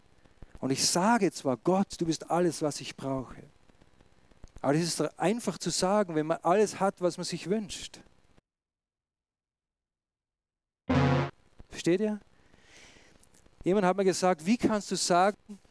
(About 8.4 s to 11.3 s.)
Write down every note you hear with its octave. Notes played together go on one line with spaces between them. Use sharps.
F2 C#3 B3 C4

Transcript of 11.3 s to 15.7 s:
Versteht ihr? Jemand hat mir gesagt, wie kannst du sagen,